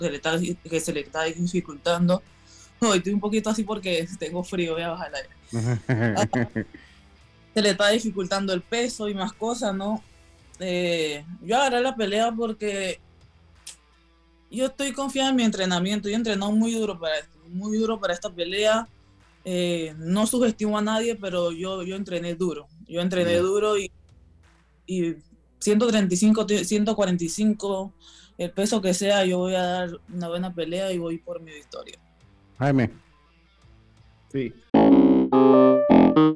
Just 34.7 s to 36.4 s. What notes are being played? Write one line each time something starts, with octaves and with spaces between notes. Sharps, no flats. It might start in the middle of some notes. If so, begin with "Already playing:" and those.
A1 C#4
C2
C3 G#4
D5
F1
D#3